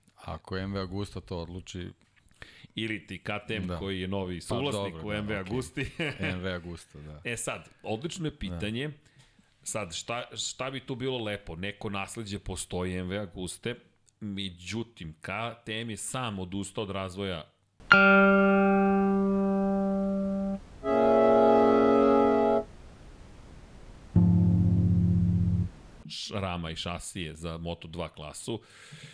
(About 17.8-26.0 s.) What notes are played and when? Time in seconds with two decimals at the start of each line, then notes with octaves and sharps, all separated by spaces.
17.92 G3 F6
20.84 A#2 C#4 G#4 E5
24.16 F1 G#2 F3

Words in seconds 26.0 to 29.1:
rama i šasije za Moto2 klasu.